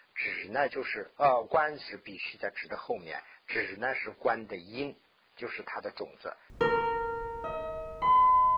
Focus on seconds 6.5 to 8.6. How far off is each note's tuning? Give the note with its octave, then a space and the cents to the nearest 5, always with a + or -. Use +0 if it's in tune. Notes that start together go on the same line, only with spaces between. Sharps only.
A#4 -15
D#5 +40
B5 +45